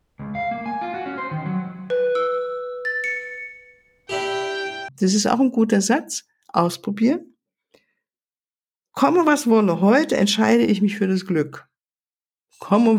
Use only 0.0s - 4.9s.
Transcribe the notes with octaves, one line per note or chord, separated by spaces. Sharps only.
C#2
F5
A#3
G#5
F4
F#4
C#4
C5
D#3
F#3
B4
E6
A6
C#7
D4 E4 G4 G5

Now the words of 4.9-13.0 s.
das ist auch ein guter Satz. Ausprobieren. Komme was wolle, heute entscheide ich mich für das Glück. Komme